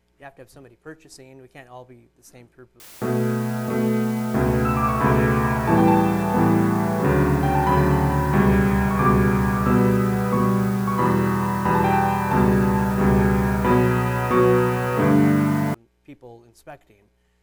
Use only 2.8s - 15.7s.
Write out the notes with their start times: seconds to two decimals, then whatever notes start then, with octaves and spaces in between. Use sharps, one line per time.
3.01 B2 A3
3.68 B2 A3
4.34 C#2 B2 A3
4.65 E6
4.77 D6
4.89 C#6
5.00 C#2 B2 A3 B5
5.67 A2 E3 G3 B3 A5
5.77 G5
5.88 A5
6.34 A2 E3 G3 B3
7.00 D2 C#3 F#3
7.43 G5
7.55 A5
7.67 D2 C#3 F#3 B5
8.33 C#2 B2 G3 C#6
8.91 C#6
8.99 C#2 B2 G3 D6
9.66 B2 G3 B3 E6
10.32 B2 G3 B3 C#6
10.87 C#6
10.98 E2 B2 G3 B5
11.65 E2 B2 G3 B5
11.75 A5
11.84 G5
11.93 A5
12.31 C#2 B2 G3 A5
12.98 C#2 B2 G3
13.64 B2 F#3 B3 B5
14.31 B2 F#3 B3 C#6
14.97 G2 D3 A3